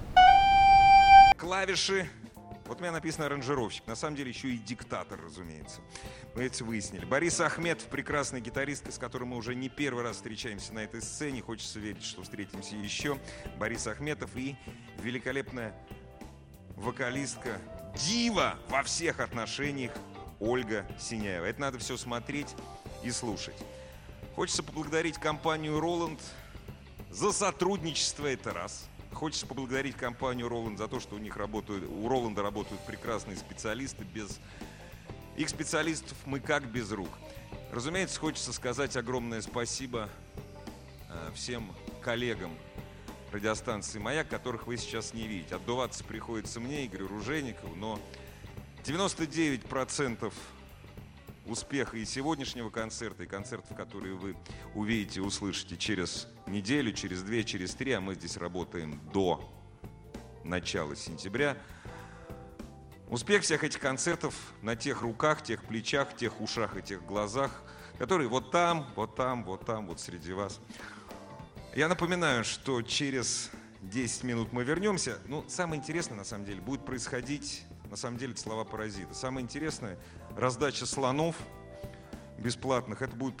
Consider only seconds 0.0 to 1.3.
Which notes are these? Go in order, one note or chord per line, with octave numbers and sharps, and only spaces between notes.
F#5
G5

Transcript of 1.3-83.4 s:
клавиши. Вот у меня написано аранжировщик. На самом деле еще и диктатор, разумеется. Мы это выяснили. Борис Ахметов, прекрасный гитарист, с которым мы уже не первый раз встречаемся на этой сцене. Хочется верить, что встретимся еще. Борис Ахметов и великолепная вокалистка, дива во всех отношениях Ольга Синяева. Это надо все смотреть и слушать. Хочется поблагодарить компанию «Роланд» за сотрудничество, это раз. Хочется поблагодарить компанию «Роланд» за то, что у них работают, у «Роланда» работают прекрасные специалисты. Без их специалистов мы как без рук. Разумеется, хочется сказать огромное спасибо э, всем коллегам радиостанции «Маяк», которых вы сейчас не видите. Отдуваться приходится мне, Игорю Ружейникову, но 99% успеха и сегодняшнего концерта, и концертов, которые вы увидите услышите через неделю, через две, через три, а мы здесь работаем до начала сентября. Успех всех этих концертов на тех руках, тех плечах, тех ушах и тех глазах, которые вот там, вот там, вот там, вот среди вас. Я напоминаю, что через 10 минут мы вернемся. Ну, самое интересное, на самом деле, будет происходить, на самом деле, это слова паразита. Самое интересное, раздача слонов бесплатных, это будет